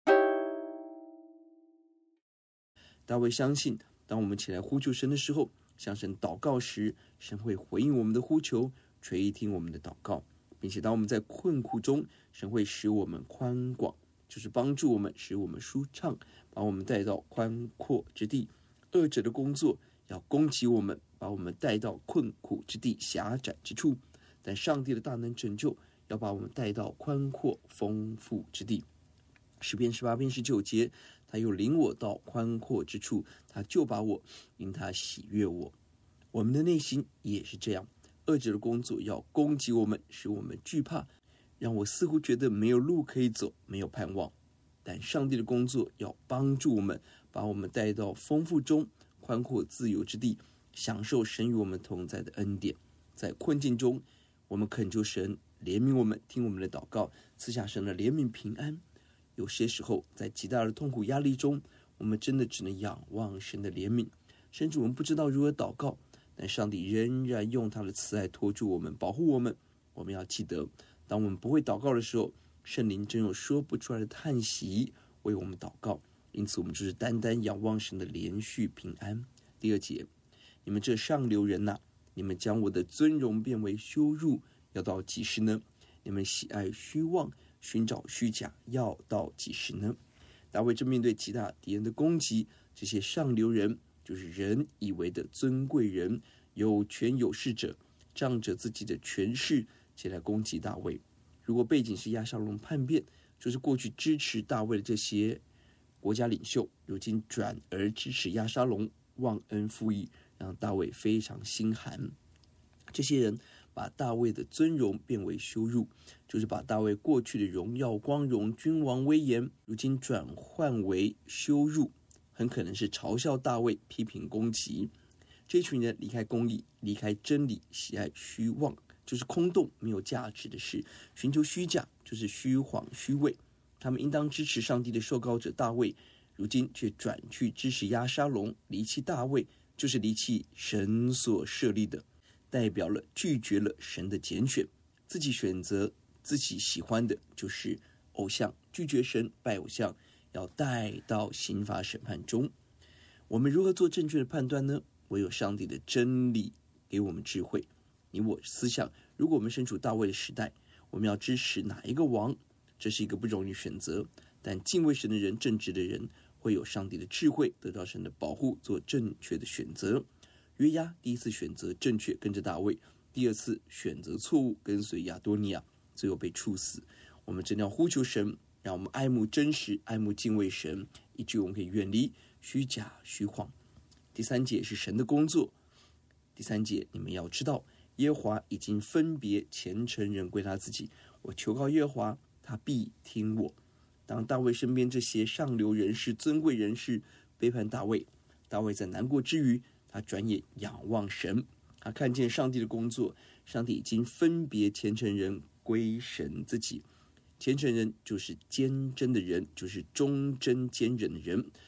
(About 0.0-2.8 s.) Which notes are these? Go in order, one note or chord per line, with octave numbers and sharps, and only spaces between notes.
D#4 E4 G4 C#5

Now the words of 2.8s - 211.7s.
大卫相信，当我们起来呼求神的时候，向神祷告时，神会回应我们的呼求，垂听我们的祷告，并且当我们在困苦中，神会使我们宽广，就是帮助我们，使我们舒畅，把我们带到宽阔之地。恶者的工作要攻击我们。把我们带到困苦之地、狭窄之处，但上帝的大能拯救要把我们带到宽阔丰富之地。诗篇十八篇十九节，他又领我到宽阔之处，他就把我因他喜悦我。我们的内心也是这样，恶者的工作要攻击我们，使我们惧怕，让我似乎觉得没有路可以走，没有盼望。但上帝的工作要帮助我们，把我们带到丰富中、宽阔自由之地。享受神与我们同在的恩典，在困境中，我们恳求神怜悯我们，听我们的祷告，赐下神的怜悯平安。有些时候，在极大的痛苦压力中，我们真的只能仰望神的怜悯，甚至我们不知道如何祷告，但上帝仍然用他的慈爱托住我们，保护我们。我们要记得，当我们不会祷告的时候，圣灵真有说不出来的叹息为我们祷告。因此，我们就是单单仰望神的连续平安。第二节，你们这上流人呐、你们将我的尊荣变为羞辱，要到几时呢？你们喜爱虚妄，寻找虚假，要到几时呢？大卫正面对其他敌人的攻击，这些上流人就是人以为的尊贵人，有权有势者，仗着自己的权势前来攻击大卫。如果背景是亚沙龙叛变，就是过去支持大卫的这些国家领袖，如今转而支持亚沙龙，忘恩负义，让大卫非常心寒。这些人把大卫的尊荣变为羞辱，就是把大卫过去的荣耀、光荣、君王威严，如今转换为羞辱，很可能是嘲笑大卫、批评攻击。这群人离开公义，离开真理，喜爱虚妄，就是空洞、没有价值的事；寻求虚假，就是虚谎、虚伪。他们应当支持上帝的受膏者大卫，如今却转去支持押沙龙，离弃大卫，就是离弃神所设立的。代表了拒绝了神的拣选，自己选择自己喜欢的，就是偶像，拒绝神，拜偶像，要带到刑法审判中。我们如何做正确的判断呢？唯有上帝的真理给我们智慧。你我思想，如果我们身处大卫的时代，我们要支持哪一个王？这是一个不容易选择，但敬畏神的人、正直的人，会有上帝的智慧，得到神的保护，做正确的选择。约押第一次选择正确，跟着大卫；第二次选择错误，跟随亚多尼亚，最后被处死。我们真的要呼求神，让我们爱慕真实，爱慕敬畏神，以及我们可以远离虚假虚谎。第三节是神的工作。第三节，你们要知道，耶华已经分别虔诚人归他自己。我求告耶华，他必听我。当大卫身边这些上流人士、尊贵人士背叛大卫，大卫在难过之余。他转眼仰望神，他看见上帝的工作，上帝已经分别虔诚人归神自己。虔诚人就是坚贞的人，就是忠贞坚忍的人。